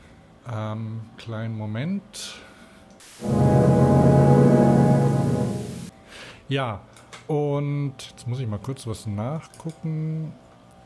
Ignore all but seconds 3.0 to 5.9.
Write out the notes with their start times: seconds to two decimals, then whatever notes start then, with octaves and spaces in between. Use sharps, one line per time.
3.22 F1 C2 A#2 C#3 G#3 B3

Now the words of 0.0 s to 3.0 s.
Ähm, kleinen Moment.